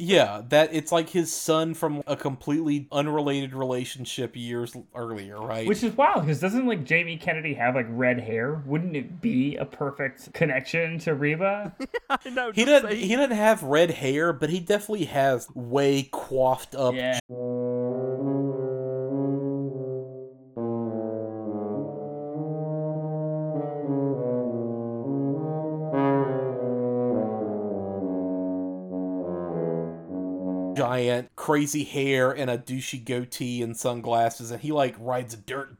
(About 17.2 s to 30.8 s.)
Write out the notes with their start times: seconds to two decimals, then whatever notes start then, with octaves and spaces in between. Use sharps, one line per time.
17.30 B2
17.90 C3
18.19 C#3
18.49 C3
19.09 C#3
19.38 C#3
19.67 C3
20.56 A#2
20.86 A2
21.46 G#2
21.76 D3
22.35 D#3
22.95 D#3
23.54 D3
23.84 C#3
24.14 B2
24.44 A#2
25.03 C#3
25.33 D#3
25.63 D#3
25.92 C#3
26.22 C3
26.52 B2
27.12 A2
27.42 G#2
27.71 G2
28.01 F#2
28.90 F#2
29.20 F2
29.50 E2
30.09 F#2
30.39 F#2